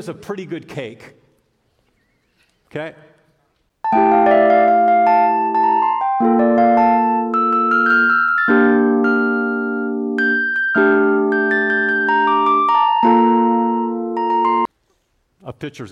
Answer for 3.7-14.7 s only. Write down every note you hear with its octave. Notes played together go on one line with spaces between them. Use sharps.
A5
A3 E4 G4 G5
F5
D5
E5
F5
F5
F5
A5
A5
A#5
C6
G5
A#3 F4 A4
D5
F5
A5
E6
E6
F6
G6
F6
E6
F6
A6
A#3 D4 G4 G6
F6
G6
G6
A3 D4 G4 F6
G6
A6
G6
G6
A#5
D6
D6
A#5
A5
A#3 F4 A4 A#5
A#5
A#5
C6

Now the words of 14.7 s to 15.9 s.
A picture's